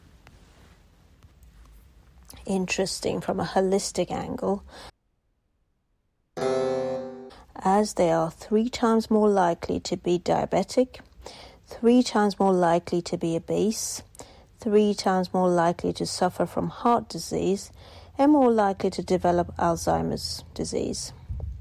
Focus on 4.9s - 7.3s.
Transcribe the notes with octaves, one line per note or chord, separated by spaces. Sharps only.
E2 C3